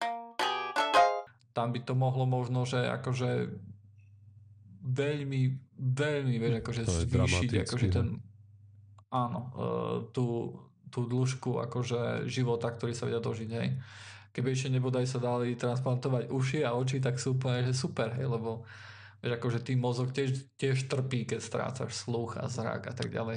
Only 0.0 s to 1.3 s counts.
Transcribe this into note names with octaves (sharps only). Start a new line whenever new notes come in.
A#3
B2 G4 G#4
D4 A4 E5
G#4 C5 D#5 F5